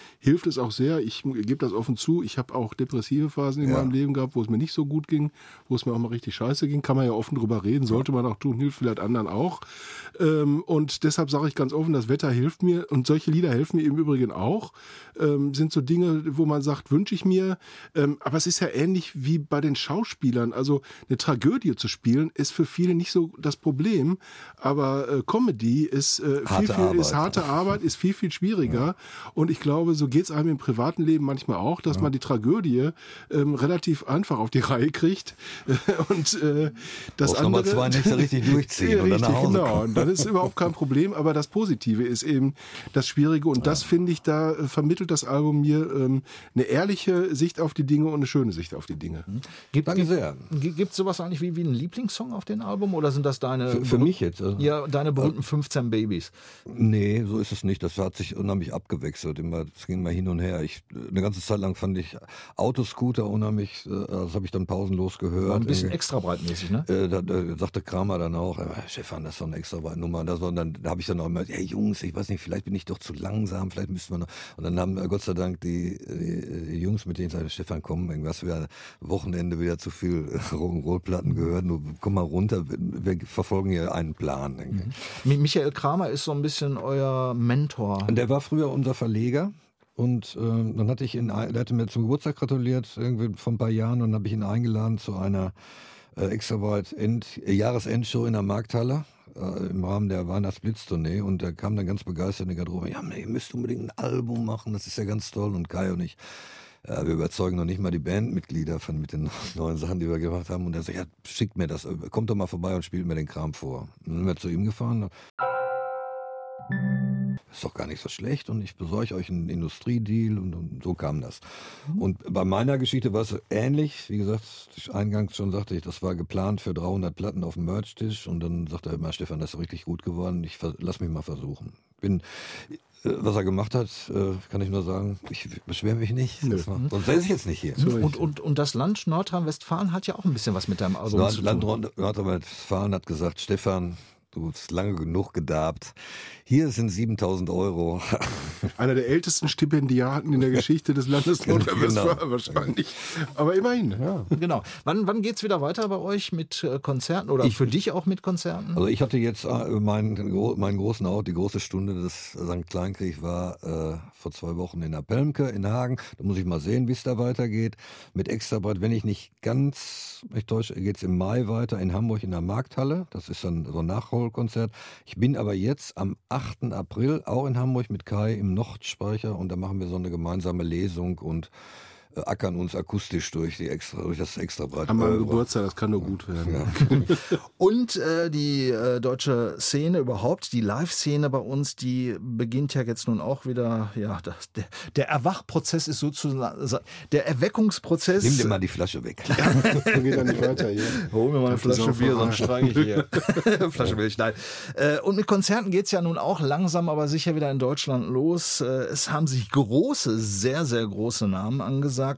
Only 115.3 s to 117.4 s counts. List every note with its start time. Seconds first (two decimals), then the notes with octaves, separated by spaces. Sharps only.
115.39 C5 F#5 G5 B5 E6 F6
116.69 C3 F#3 G3 A6